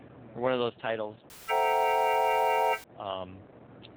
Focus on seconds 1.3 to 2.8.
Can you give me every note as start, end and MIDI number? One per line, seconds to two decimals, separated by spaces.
1.49 2.73 69
1.49 2.73 72
1.49 2.73 76
1.49 2.73 78
1.49 2.73 79
1.49 2.73 82